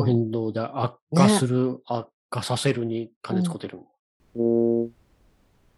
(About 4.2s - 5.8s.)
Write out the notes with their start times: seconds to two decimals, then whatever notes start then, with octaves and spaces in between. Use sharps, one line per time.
4.37 A#2